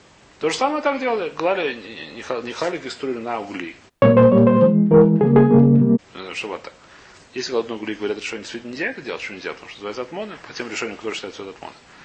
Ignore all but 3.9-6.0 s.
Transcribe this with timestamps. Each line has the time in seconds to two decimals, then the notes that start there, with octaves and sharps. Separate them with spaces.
4.02 A#2 G3 A#3 C#5
4.17 C5
4.32 A#2 G3 A#3 C#5
4.47 C5
4.62 E3 G#3
4.91 E3 G#3 A#4
5.21 C#3 G3 A#3 G#4
5.36 G#4
5.51 C#3 G3 A#3
5.80 C3 G3 A#3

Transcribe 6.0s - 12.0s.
э, Шаббата. Если одной угли говорят, что действительно нельзя это делать, что нельзя, потому что называется атмоны, по тем решениям, которые считаются от атмоны.